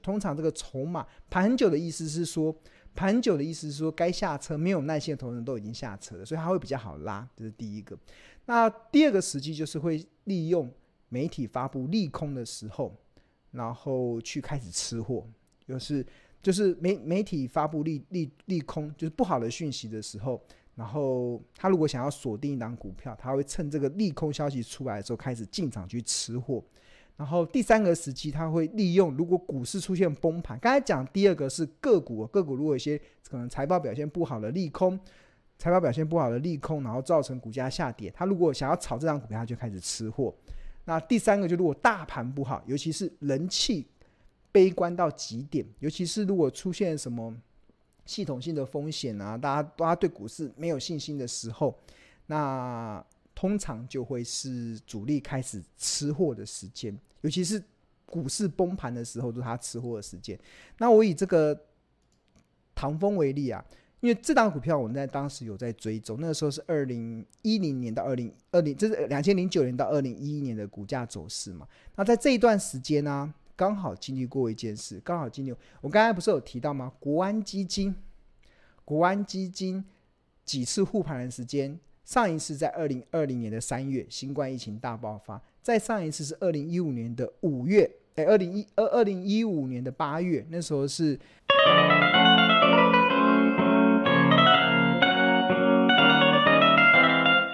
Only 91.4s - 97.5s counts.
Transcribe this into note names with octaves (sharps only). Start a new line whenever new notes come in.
C#5
D#5
D3 F3 G#3 B3 D5
D#5
E5
F5
F3 A3 C#4 F#5
F#5
F5
E5
F3 A3 C#4 D5
A#4
B4
B4
F#3 A3 C#4 C5
F#3 A3 C#4
C#3 F3 A#3 C#5
D#5
E5
F#5
C#3 F3 A#3 F5
F#3 A#3 C#4 F#5
F#3 A#3 C#4
F#5
D#3 G3 A#3 C#4 F5
F#5
C#5
D5
D#3 G3 A#3 C#4 D#5
E5
F5
E3 G#3 C4 F5
E5
F5
F5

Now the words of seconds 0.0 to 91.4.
通常这个筹码盘很久的意思是说，盘很久的意思是说，该下车没有耐心的投资人都已经下车了，所以它会比较好拉，这是第一个。那第二个时机就是会利用媒体发布利空的时候，然后去开始吃货，就是就是媒媒体发布利利利空，就是不好的讯息的时候。然后他如果想要锁定一档股票，他会趁这个利空消息出来的时候开始进场去吃货。然后第三个时机，他会利用如果股市出现崩盘，刚才讲第二个是个股，个股如果有一些可能财报表现不好的利空，财报表现不好的利空，然后造成股价下跌，他如果想要炒这档股票，他就开始吃货。那第三个就如果大盘不好，尤其是人气悲观到极点，尤其是如果出现什么。系统性的风险啊，大家大家对股市没有信心的时候，那通常就会是主力开始吃货的时间，尤其是股市崩盘的时候，就是他吃货的时间。那我以这个唐风为例啊，因为这档股票我们在当时有在追踪，那个时候是二零一零年到二零二零，这是两千零九年到二零一一年的股价走势嘛。那在这一段时间呢、刚好经历过一件事，刚好经历。我刚才不是有提到吗？国安基金，国安基金几次护盘的时间，上一次在二零二零年的三月，新冠疫情大爆发；再上一次是二零一五年的五月，哎，二零一二二零一五年的八月，那时候是